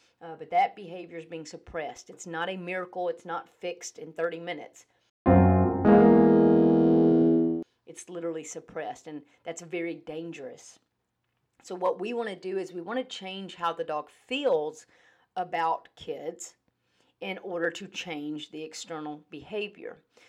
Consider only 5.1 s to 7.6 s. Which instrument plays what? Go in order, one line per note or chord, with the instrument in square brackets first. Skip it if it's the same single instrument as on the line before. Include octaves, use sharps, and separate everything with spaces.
[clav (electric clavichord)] F#2 C4 F4
[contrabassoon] E2 [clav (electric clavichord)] G#3 A#3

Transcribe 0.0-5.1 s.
uh, but that behavior is being suppressed. It's not a miracle, it's not fixed in 30 minutes.